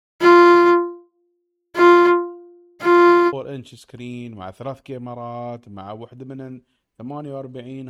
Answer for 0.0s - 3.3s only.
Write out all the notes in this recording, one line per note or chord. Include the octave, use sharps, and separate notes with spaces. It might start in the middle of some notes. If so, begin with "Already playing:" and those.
F4
F4
F4